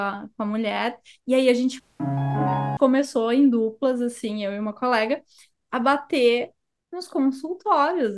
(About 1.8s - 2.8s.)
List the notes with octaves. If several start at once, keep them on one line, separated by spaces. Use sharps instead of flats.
C#3
G#5
G#5
G#3 C#4 F#5
A#5
G#5